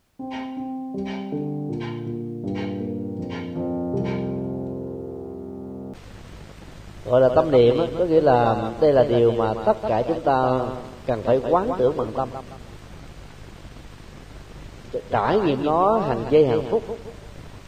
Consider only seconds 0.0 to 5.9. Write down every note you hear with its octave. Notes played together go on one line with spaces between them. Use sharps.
C4
C4
G3
D3
A#2
A#2
G2
A#3
F2
F2
C2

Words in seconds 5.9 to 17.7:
Gọi là tâm niệm có nghĩa là đây là điều mà tất cả chúng ta cần phải quán tưởng bằng tâm. Trải nghiệm nó hàng giây hàng phút